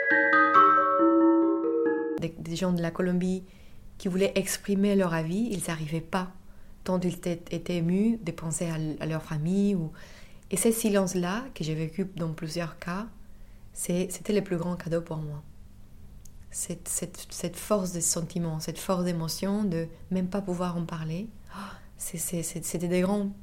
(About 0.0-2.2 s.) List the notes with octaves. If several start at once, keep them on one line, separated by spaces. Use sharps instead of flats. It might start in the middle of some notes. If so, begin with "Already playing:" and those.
Already playing: A#4 C#5 G#6 B6
D#4 G6 A#6
D#4 D#6 G6
G4 C#6 E6
C#5
E4
E4
G4
A#4
D#4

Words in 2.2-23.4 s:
des, gens de la Colombie qui voulaient exprimer leur avis, ils n'arrivaient pas, tant ils étaient, émus de penser à, leur famille. Et ce silence-là, que j'ai vécu dans plusieurs cas, c'était le plus grand cadeau pour moi. Cette, cette, force de sentiment, cette force d'émotion, de même pas pouvoir en parler, oh, c'était des grands,